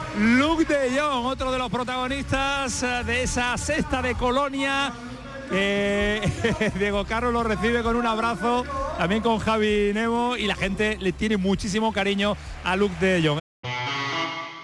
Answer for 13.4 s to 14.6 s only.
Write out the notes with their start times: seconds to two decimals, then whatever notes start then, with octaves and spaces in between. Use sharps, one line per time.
13.64 B2
13.86 C#3
14.12 E3